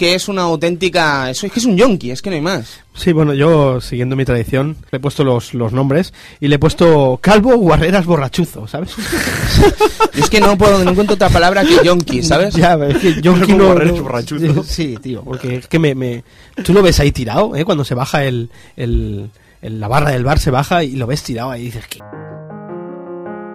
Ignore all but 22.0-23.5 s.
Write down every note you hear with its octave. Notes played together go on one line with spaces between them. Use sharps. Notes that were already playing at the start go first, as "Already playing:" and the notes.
Already playing: G#2
D#3
D#3
G#3
F3
C#4
F3
G#3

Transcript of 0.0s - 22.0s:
que es una auténtica... Eso es que es un yonki, es que no hay más. Sí, bueno, yo, siguiendo mi tradición, le he puesto los, los nombres y le he puesto Calvo Guarreras Borrachuzo, ¿sabes? Yo es que no puedo, no encuentro otra palabra que yonki, ¿sabes? Ya, es que yo Calvo no, Guarreras no- Borrachuzo. Sí, tío, porque es que me, me... Tú lo ves ahí tirado, ¿eh? Cuando se baja el... el el- la barra del bar se baja y lo ves tirado ahí y dices, qué,